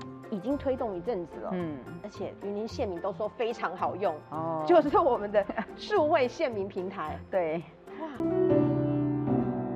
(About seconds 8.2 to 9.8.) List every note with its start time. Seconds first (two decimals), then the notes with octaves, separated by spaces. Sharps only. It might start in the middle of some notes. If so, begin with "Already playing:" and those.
Already playing: C2 C3 E4
8.30 F#4
8.49 D2 C3 E3 G3 D4
9.27 C2 B2 G3 C4